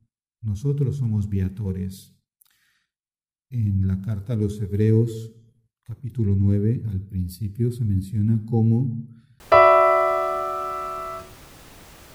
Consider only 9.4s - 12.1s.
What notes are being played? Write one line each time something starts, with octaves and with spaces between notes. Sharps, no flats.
F#4 D5 E5 B5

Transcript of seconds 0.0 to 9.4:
Nosotros somos viatores. En la carta a los Hebreos capítulo 9, al principio se menciona cómo